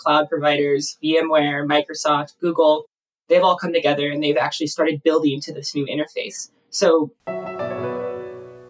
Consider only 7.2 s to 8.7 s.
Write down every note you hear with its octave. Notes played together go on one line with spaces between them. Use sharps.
F#3 E5
F#3 E5
B2 D5
C#5
B2
B4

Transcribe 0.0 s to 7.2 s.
cloud providers, VMware, Microsoft, Google, they've all come together and they've actually started building to this new interface. So